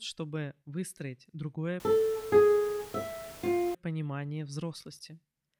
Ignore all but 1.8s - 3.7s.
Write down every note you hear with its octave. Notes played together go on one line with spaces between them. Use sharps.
A4
G#4
E5
F4